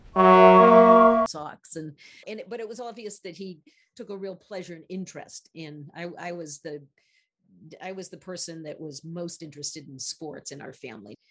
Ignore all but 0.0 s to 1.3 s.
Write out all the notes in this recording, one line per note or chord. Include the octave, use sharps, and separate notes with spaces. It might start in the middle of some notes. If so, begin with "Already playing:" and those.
F#3 A#4 E5 C#6
A#3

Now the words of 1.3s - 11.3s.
Sox. And and but it was obvious that he took a real pleasure and interest in. I, I was the I was the person that was most interested in sports in our family.